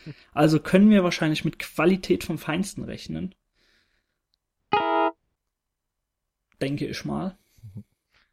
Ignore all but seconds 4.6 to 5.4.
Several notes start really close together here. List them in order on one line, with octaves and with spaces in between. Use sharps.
G#4 A#4 E4